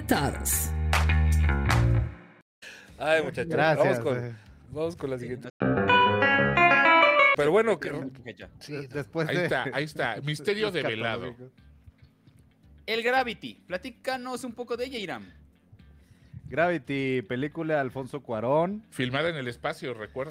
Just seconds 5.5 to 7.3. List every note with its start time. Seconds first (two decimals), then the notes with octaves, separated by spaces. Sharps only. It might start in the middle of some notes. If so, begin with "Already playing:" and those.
5.62 C2
5.77 G2
5.89 B4
6.06 G#2
6.22 C#4
6.39 C#2
6.57 F4
6.71 C#4
6.85 E4
7.03 D5
7.19 C#5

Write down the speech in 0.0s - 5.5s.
todos. Ay, muchachos. Gracias. Vamos con, la siguiente.